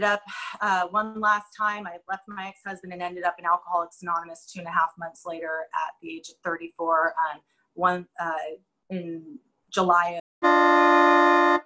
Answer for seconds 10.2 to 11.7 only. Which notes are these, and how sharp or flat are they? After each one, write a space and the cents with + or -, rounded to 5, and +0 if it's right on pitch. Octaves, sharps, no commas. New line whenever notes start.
D4 -5 F4 +0 D#5 -30